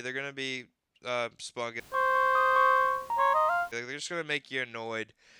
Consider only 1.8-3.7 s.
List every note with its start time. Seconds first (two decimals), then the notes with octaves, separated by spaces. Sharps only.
1.94 C5 C#6
2.15 C#6
2.35 D#6
2.56 C#6
3.10 A#5
3.18 C#5 C6
3.34 D#5
3.49 F5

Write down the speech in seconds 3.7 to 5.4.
Like, they're just going to make you annoyed,